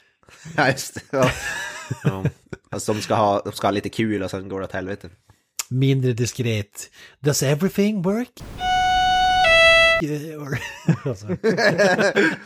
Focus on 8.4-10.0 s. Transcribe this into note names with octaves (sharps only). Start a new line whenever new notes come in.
F#5
E5